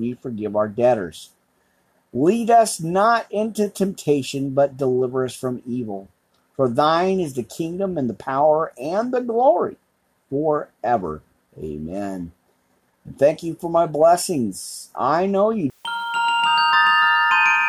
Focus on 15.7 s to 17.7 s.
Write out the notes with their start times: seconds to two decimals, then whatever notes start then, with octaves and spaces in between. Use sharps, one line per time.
15.85 A#5 F6 G7
16.14 A#5 F6 F7
16.28 F7
16.43 A#5 D#6 G6 F7
16.58 G6
16.72 C6 D#6 G6 A6
16.87 F7
17.02 A#5 F6
17.31 A5 C6 G6 D#7
17.46 D7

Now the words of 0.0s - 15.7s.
we forgive our debtors. Lead us not into temptation, but deliver us from evil. For thine is the kingdom and the power and the glory forever. Amen. And thank you for my blessings. I know you,